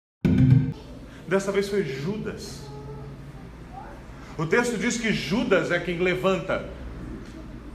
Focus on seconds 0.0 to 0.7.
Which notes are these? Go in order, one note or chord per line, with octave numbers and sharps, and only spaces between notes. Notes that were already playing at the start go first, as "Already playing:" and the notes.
F2
C3
D#3